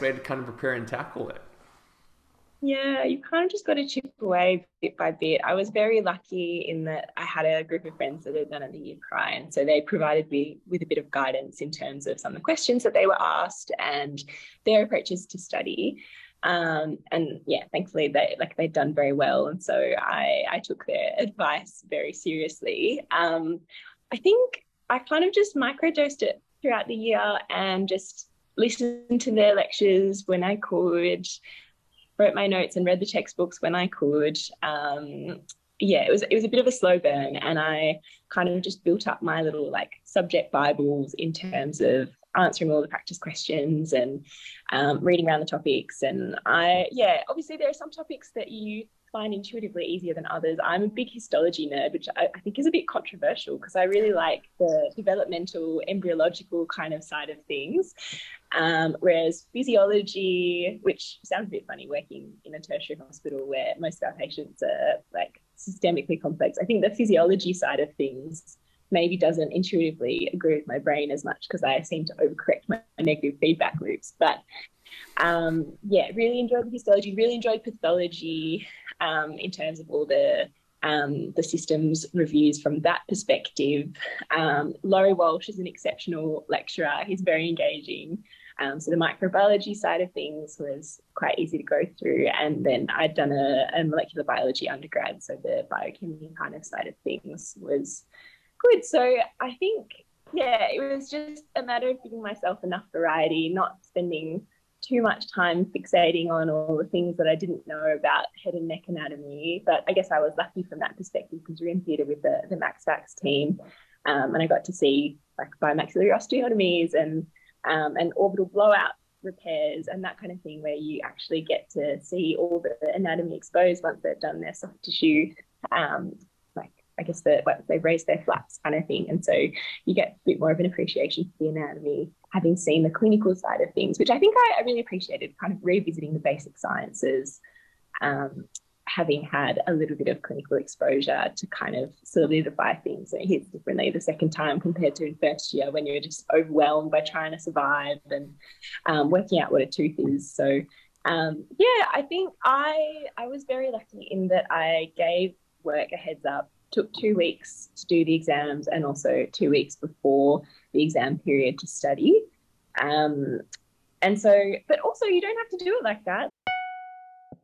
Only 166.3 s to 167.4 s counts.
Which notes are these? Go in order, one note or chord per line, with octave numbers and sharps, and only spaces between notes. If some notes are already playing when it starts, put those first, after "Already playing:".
F#5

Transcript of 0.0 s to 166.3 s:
way to kind of prepare and tackle it. Yeah, you kind of just got to chip away bit by bit. I was very lucky in that I had a group of friends that had done it the year prior. And so they provided me with a bit of guidance in terms of some of the questions that they were asked and their approaches to study. Um, and yeah, thankfully they like they'd done very well, and so I I took their advice very seriously. Um, I think I kind of just microdosed it throughout the year and just listened to their lectures when I could, wrote my notes and read the textbooks when I could. Um, yeah, it was it was a bit of a slow burn, and I kind of just built up my little like subject bibles in terms of answering all the practice questions and um, reading around the topics. And I, yeah, obviously there are some topics that you find intuitively easier than others. I'm a big histology nerd, which I, I think is a bit controversial because I really like the developmental, embryological kind of side of things. Um, whereas physiology, which sounds a bit funny working in a tertiary hospital where most of our patients are like systemically complex, I think the physiology side of things maybe doesn't intuitively agree with my brain as much because I seem to overcorrect my, negative feedback loops. But um, yeah, really enjoyed the histology, really enjoyed pathology um, in terms of all the um, the systems reviews from that perspective. Um, Laurie Walsh is an exceptional lecturer. He's very engaging. Um, so the microbiology side of things was quite easy to go through. And then I'd done a, a molecular biology undergrad, so the biochemistry kind of side of things was good. So I think, yeah, it was just a matter of giving myself enough variety, not spending too much time fixating on all the things that I didn't know about head and neck anatomy. But I guess I was lucky from that perspective because we are in theatre with the, the MaxFax team. Um, and I got to see like bimaxillary osteotomies and um, and orbital blowout repairs and that kind of thing, where you actually get to see all the anatomy exposed once they've done their soft tissue, um, I guess the well, they've raised their flaps kind of thing, and so you get a bit more of an appreciation for the anatomy, having seen the clinical side of things, which I think I, I really appreciated, kind of revisiting the basic sciences. Um, having had a little bit of clinical exposure to kind of solidify things. And it hits differently the second time compared to first year when you're just overwhelmed by trying to survive and um, working out what a tooth is. So um, yeah, I think I I was very lucky in that I gave work a heads up. Took two weeks to do the exams and also two weeks before the exam period to study. Um, and so, but also you don't have to do it like that.